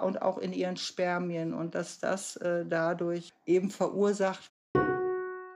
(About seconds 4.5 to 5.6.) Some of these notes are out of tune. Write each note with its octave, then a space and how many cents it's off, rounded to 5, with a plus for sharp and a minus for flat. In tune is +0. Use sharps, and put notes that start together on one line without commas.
F#4 -5